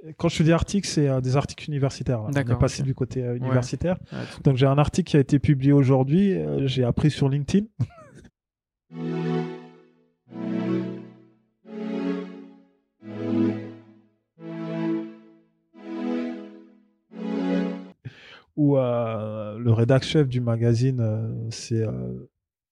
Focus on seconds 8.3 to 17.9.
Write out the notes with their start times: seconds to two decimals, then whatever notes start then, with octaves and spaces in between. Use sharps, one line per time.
8.89 E3 B3 F#4 A4
10.25 B2 F#3 A3 E4
11.62 F#3 A3 C#4 G#4
12.98 A2 G#3 B3 E4
14.36 E3 A3 E4
15.72 G#3 B3 E4
17.09 F#3 A3 C#4 G#4 B4